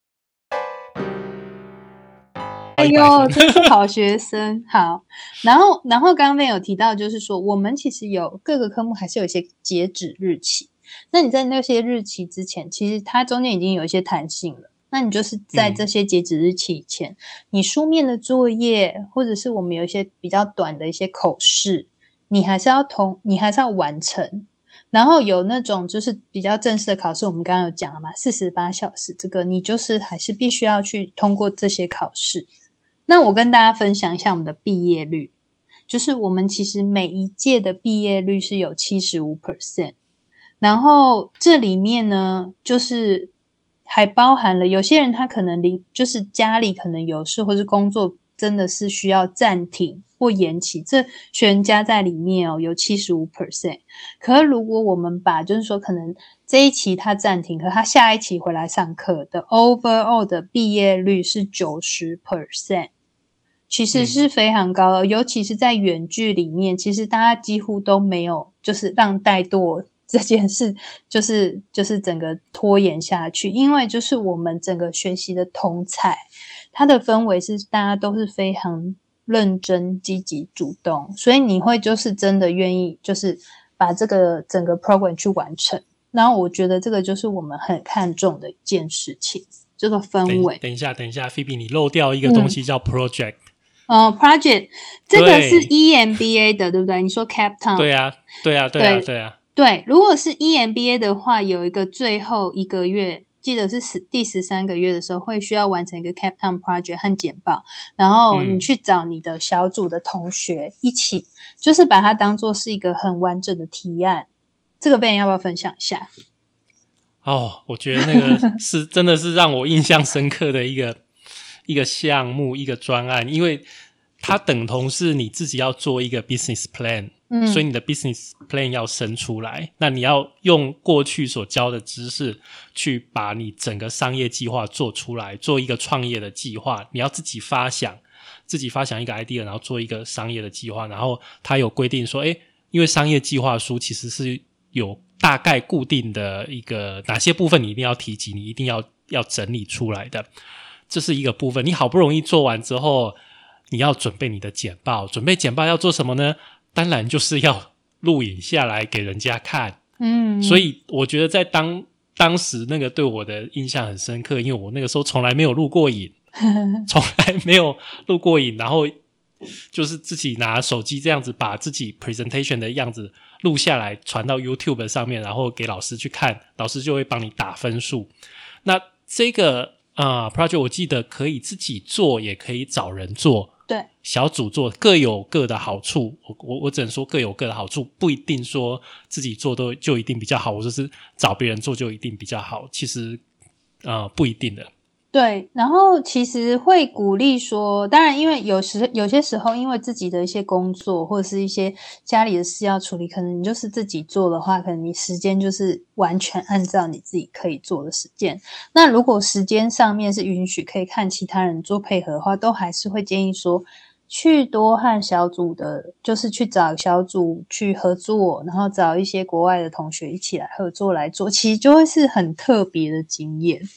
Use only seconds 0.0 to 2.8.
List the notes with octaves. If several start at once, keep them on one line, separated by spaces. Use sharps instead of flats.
B4 C5 D5 F#5 G#5 A5
C2 D#3 F#3 G3
G#1 B5